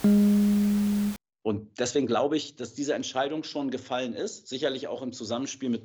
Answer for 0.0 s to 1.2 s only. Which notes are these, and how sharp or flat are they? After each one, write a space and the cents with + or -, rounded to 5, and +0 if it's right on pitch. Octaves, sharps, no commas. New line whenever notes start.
G#3 -20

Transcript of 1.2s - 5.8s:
und deswegen glaube ich, dass diese Entscheidung schon gefallen ist, sicherlich auch im Zusammenspiel mit